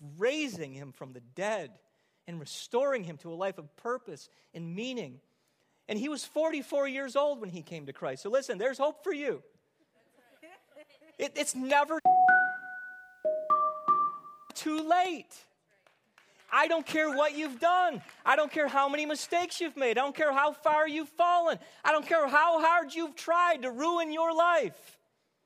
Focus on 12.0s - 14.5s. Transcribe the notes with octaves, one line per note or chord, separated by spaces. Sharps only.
F#5
F#6
D#5
D6
D6